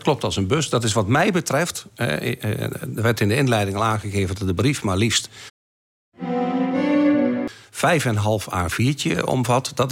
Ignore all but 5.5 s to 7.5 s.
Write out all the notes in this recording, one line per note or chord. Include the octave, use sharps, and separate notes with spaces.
F3 G3 B3 C4
D4 C#5
B2